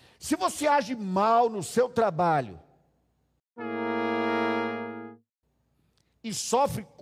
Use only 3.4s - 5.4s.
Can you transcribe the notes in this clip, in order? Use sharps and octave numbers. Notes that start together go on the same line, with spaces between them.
A2 A#3 E4 G#4 A#4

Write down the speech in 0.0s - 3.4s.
se você age mal no seu trabalho